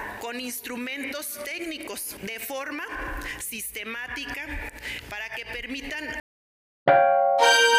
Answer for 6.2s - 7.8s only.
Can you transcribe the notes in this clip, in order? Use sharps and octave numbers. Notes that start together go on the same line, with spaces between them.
C#5 F5 G5
A#4 G6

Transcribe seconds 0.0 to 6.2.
con instrumentos técnicos de forma sistemática para que permitan